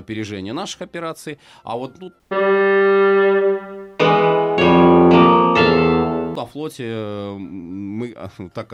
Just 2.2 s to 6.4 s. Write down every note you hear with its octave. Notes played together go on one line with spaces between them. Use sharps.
G3
E3 G#3 B3
F2 G3 C#5
F3 A#3
E2 A4 E5 F5